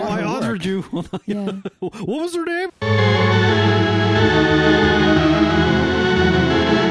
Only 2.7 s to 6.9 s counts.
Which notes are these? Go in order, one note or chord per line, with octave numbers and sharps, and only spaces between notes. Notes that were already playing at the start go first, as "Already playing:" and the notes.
G#2 A4 C#5
F#3 G#4 C5
G#2 A4 C#5
A3 F#4 A4
G#2 E4 G#4
F#3
G#2
A3
D#2 F#4 A4
D#3
D#2
G#3
D#2 F#4
D#3
D#2 E4
G#3
E2 F#4
C3
A3
F#3
E2 F#4
C3 F#4
A3 E4 G#4
F#3 E4 G#4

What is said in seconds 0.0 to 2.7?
bought Oh, I her offered you. Yeah. what was her name?